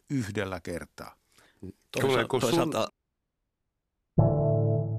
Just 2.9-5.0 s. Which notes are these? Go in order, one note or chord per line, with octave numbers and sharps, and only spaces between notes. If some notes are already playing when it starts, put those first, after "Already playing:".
A2 D3 E3